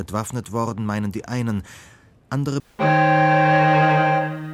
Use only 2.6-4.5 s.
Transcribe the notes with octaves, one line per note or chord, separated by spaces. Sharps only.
D#3 C5 C#5 G5